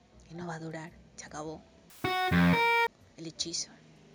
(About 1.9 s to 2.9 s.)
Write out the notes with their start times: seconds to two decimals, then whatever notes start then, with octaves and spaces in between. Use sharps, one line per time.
2.05 F#4
2.32 F2
2.53 A#4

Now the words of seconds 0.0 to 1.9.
y no va a durar, se acabó